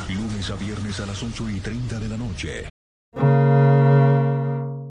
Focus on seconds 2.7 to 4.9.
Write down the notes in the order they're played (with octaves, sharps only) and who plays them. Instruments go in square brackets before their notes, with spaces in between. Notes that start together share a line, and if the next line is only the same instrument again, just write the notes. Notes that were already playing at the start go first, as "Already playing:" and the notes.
[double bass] C#3 A#3